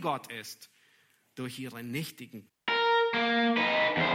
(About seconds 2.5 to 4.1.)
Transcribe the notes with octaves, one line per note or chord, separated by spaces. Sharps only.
A#4
A#3
D#4 B4
E2 C5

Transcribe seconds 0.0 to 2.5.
Gott ist. Durch ihre nichtigen